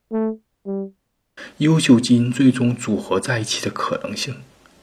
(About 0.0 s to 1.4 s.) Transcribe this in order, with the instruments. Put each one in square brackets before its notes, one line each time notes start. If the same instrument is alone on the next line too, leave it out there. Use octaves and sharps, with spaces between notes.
[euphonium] A3
G3